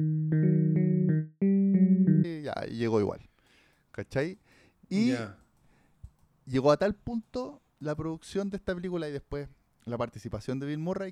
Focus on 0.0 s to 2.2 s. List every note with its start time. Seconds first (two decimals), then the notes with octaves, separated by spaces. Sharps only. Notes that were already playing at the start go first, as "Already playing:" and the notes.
Already playing: D#3
0.32 D#3
0.43 F#3
0.76 F#3
1.09 D#3
1.42 G3
1.74 F#3
2.07 D#3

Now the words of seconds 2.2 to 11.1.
y ya, y llegó igual. ¿Cachai? Y llegó a tal punto la producción de esta película y después la participación de Bill Murray